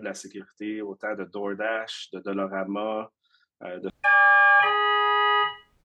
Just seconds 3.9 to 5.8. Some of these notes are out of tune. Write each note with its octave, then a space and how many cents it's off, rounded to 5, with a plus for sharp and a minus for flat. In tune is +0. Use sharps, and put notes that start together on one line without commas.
D5 -5 G#5 -40
G#4 +0 B5 -25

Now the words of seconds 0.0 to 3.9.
de la sécurité, autant de DoorDash, de Dolorama, de